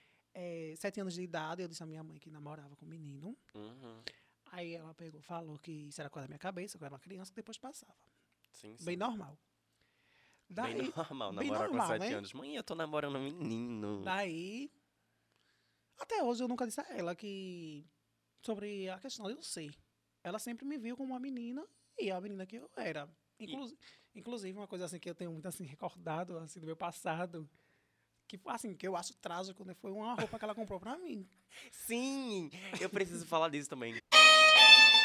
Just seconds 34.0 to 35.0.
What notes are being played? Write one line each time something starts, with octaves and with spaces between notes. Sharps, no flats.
D#5
A5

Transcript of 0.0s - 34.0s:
É, sete anos de idade, eu disse à minha mãe que namorava com um menino. Uhum. Aí ela pegou, falou que isso era coisa da minha cabeça, que eu era uma criança, que depois passava. Sim, sim. Bem normal. Daí, Bem normal, bem namorar normal, com sete né? anos. Mãe, eu tô namorando um menino. daí, até hoje eu nunca disse a ela que, sobre a questão eu ser. Ela sempre me viu como uma menina e a menina que eu era. Inclu Inclusive, uma coisa assim que eu tenho muito assim recordado assim do meu passado, que assim, que eu acho trágico, né, foi uma roupa que ela comprou pra mim, Sim! Eu preciso falar disso também.